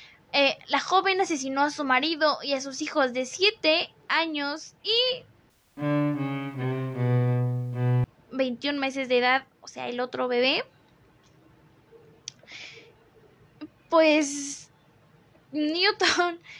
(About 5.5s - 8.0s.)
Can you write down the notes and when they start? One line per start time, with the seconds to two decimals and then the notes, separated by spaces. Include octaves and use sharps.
5.79 D3
6.17 C#3
6.57 C3
6.96 B2
7.74 B2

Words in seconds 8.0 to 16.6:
21 meses de edad, o sea, el otro bebé. Pues Newton